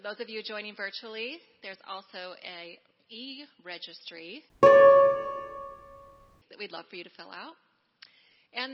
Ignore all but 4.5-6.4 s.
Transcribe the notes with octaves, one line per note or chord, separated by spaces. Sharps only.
C#5 D5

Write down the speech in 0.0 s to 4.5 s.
those of you joining virtually, there's also a e-registry